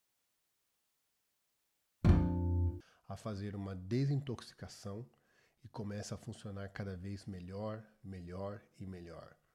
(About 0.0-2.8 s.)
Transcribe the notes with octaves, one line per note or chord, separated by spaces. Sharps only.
F2 D4